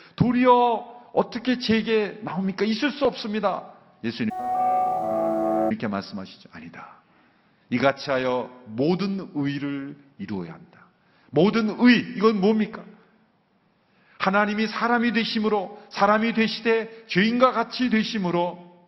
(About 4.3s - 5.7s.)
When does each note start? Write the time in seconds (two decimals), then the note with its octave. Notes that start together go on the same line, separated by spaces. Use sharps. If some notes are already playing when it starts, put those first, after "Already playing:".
Already playing: F#4
4.39 B2
4.54 F#3 G4
4.70 B2
4.86 E3 G4
5.02 A2
5.17 E3 F#4
5.32 A2
5.48 F#3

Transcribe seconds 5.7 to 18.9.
이렇게 말씀하시죠. 아니다. 이같이 하여 모든 의를 이루어야 한다. 모든 의, 이건 뭡니까? 하나님이 사람이 되심으로, 사람이 되시되 죄인과 같이 되심으로